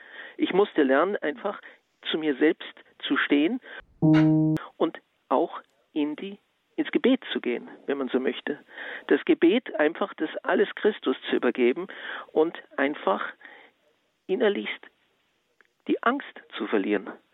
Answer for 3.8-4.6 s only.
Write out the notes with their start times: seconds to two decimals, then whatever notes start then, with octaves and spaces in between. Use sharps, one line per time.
4.02 D#3